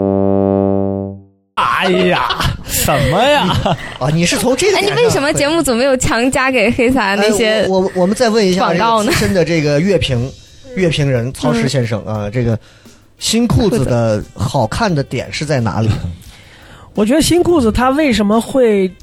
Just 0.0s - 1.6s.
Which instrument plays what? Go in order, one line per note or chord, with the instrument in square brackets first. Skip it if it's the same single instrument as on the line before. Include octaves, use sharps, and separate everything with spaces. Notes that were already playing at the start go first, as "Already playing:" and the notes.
Already playing: [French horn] G2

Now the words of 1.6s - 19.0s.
哎呀，什么呀？啊，你是从这个哎，你为什么节目组没有强加给黑撒那些哎、？我我我们再问一下广告呢这个资深的这个乐评乐评人曹石先生啊，这个新裤子的好看的点是在哪里？我觉得新裤子他为什么会